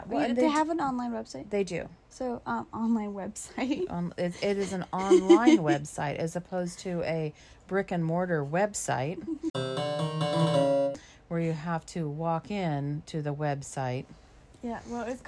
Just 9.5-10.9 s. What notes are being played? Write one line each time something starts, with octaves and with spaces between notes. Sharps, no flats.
C3
D3
D#3
D3
E3
D#3
D3
C#3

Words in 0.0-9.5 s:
well, and they, d- have an online website. They do. So um, online website. Um, it, it is an online website as opposed to a brick and mortar website